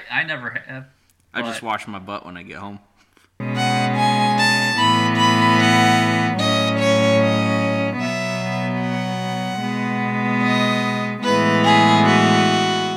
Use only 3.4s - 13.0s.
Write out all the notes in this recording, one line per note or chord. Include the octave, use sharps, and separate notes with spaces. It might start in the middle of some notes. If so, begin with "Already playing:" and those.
Already playing: B2 G#3 C#4
F#5
G#5
A5
A2 E3 B3 B5
B5
F#5
A2 F#3 C#4 D#5
C#5
D#5
B2 F#3 B3 E5
F#5
B2 G#3 B3
D#5
A2 E3 G#3 B3 B4
G#4
F#4